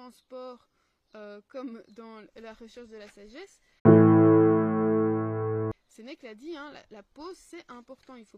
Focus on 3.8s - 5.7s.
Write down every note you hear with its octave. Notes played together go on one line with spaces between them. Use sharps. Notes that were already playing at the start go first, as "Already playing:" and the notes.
A2 E3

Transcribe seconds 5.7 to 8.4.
Sénèque l'a dit, hein, la, pause c'est important. Il faut